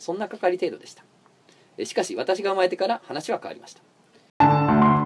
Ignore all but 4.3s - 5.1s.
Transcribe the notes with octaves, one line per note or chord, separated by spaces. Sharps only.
D3 A5
D2
C6